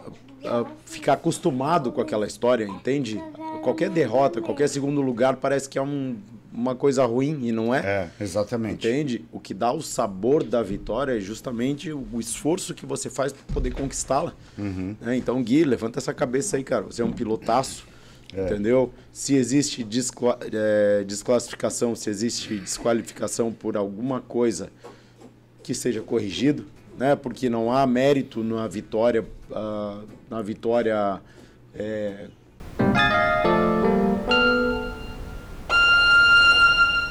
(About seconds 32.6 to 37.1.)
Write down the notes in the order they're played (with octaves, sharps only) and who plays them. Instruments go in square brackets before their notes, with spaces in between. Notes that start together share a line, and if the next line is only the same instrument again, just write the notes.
[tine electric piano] B1 G#2 C3 G3 A#3
F5 G#5 D#6 A6
D#5 F5
F3 A3 A4 D5
G3 A#3
B3 A4 F6
[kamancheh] F6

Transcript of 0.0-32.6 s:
a- ficar acostumado com aquela história, entende? Qualquer derrota, qualquer segundo lugar parece que é um- uma coisa ruim e não é. É, exatamente. Entende? O que dá o sabor da vitória é justamente o esforço que você faz para poder conquistá-la. né? Então, Gui, levanta essa cabeça aí, cara. Você é um pilotaço. Entendeu? Se existe descla- é, desclassificação, se existe desqualificação por alguma coisa, que seja corrigido, né? Porque não há mérito na vitória, ah, na vitória, é,